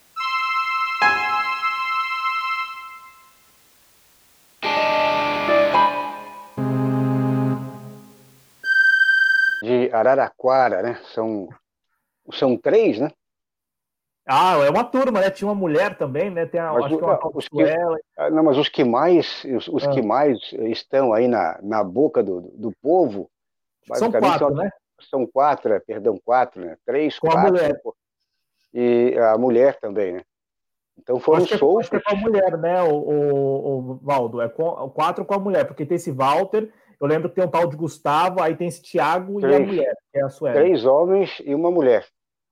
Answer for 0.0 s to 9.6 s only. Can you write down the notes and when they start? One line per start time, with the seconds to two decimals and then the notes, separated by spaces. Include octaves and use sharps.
0.16 C6 E6
1.02 G#5
4.64 G#3 D4 G#4
4.77 D#5
5.47 E4 G#4 D5
5.73 C5 G#5 B5
6.57 C3 G#3
8.64 G6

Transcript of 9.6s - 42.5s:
de Araraquara, né? São, são três, né? Ah, é uma turma, né? Tinha uma mulher também, né? Tem a, mas, acho que uma os que, ah, Não, mas os que mais, os, os ah. que mais estão aí na, na boca do, do povo, são quatro, são, né? São quatro, é, perdão, quatro, né? Três, com quatro. A mulher. E a mulher também, né? Então foram acho soltos. Que é, acho que é com a mulher, né, o, o, o Valdo? É com, quatro com a mulher, porque tem esse Walter, eu lembro que tem um tal de Gustavo, aí tem esse Tiago e a mulher, que é a Sueli. Três homens e uma mulher.